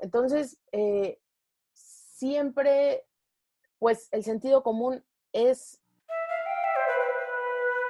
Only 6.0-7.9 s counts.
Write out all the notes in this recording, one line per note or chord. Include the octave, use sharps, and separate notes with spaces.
E5
F5
G5
E5
C5
B4
B4
B4